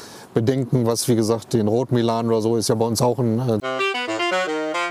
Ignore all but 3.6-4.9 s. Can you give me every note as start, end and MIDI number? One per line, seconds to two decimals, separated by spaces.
3.63 3.79 48
3.79 3.89 67
3.94 4.03 59
4.08 4.16 45
4.19 4.29 65
4.31 4.47 54
4.47 4.71 51
4.73 4.88 53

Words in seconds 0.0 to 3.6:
bedenken, was wie gesagt den Rotmilan oder so ist ja bei uns auch ein äh,